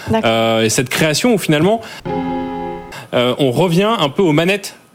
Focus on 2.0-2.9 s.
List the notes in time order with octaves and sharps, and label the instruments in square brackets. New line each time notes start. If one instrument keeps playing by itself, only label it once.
[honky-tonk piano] F2 C4 G#4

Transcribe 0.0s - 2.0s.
et cette création où finalement